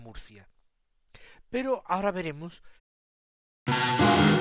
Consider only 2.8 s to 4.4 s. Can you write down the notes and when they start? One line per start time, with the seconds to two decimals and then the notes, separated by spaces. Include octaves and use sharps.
3.68 B2 A5
3.99 A#2 G#3 D4 F#4 G#4 F5
4.17 D2 D#3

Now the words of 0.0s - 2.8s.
Murcia. Pero ahora veremos